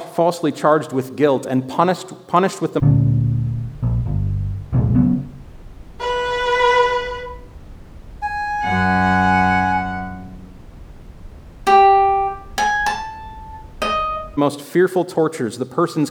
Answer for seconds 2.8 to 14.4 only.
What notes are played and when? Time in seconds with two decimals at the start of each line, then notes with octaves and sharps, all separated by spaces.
2.82 D2 A#2 D3 C#4
3.83 A#1
4.06 G1
4.73 C2 F2 A#2 G#3
4.95 C#3 F#3 B3
6.00 B4
8.22 G#5
8.64 F#2 F#5
11.67 G4
12.58 G#5
12.86 A5
13.82 D#5